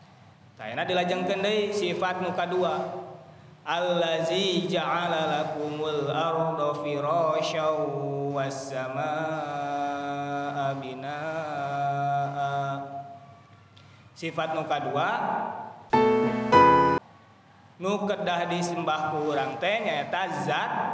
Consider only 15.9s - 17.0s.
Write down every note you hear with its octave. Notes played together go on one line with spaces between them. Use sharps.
B2 A3 A4 A5
B2 A3
F2 C#3 F3 B4 B5